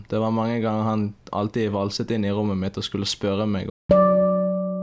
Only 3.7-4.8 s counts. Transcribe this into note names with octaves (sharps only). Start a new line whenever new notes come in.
F#3 D5